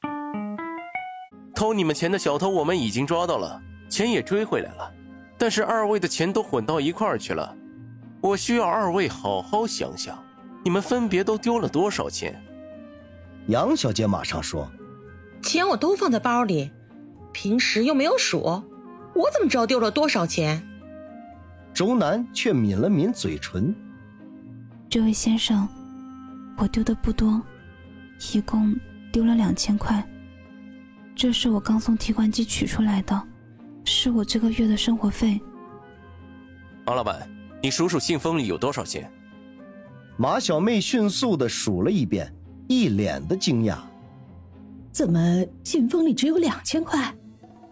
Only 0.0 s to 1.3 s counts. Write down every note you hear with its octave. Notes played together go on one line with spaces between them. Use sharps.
D4
G#3
E4
F5
F#5